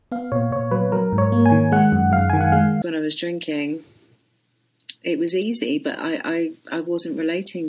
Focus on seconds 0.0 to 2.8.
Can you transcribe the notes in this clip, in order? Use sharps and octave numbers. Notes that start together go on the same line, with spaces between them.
B3 F5
A#2 C#5
A#2 C#5
F#3 B4
F#3 A#4
G#2
C#5
A#3
G#5
D#3
G#3 F#5
F#2
F#2 F5
D#3 G#5
F#5
G#3 F5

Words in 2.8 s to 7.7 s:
when I was drinking, it was easy, but I, I, I wasn't relating